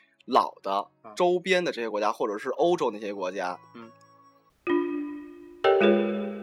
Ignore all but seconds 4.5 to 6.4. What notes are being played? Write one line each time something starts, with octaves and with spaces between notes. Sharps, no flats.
D4 F4
G4 A4 A#4 C#5 D#5 G5
G#3 F4 G#4 B4 C#5